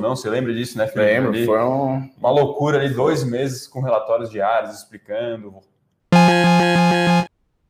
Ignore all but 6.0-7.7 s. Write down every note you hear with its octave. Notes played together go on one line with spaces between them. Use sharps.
F3 G#5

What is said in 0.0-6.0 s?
não. Você lembra disso, né, Felipe? Lembro, foi um... uma loucura ali, dois meses com relatórios diários explicando